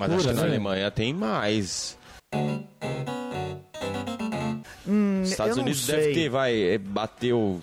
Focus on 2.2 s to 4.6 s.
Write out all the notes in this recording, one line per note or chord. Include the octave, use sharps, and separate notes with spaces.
D2 D3 F#3 G#3
G3
C#2 C3 D#3 G#3
B3 C#4
F#2 D3 F#3
D#4
G2 E3 C4 D4
B3 C#4
A#3 C4
G3 A3
F2 C#3 F3 G#3
A3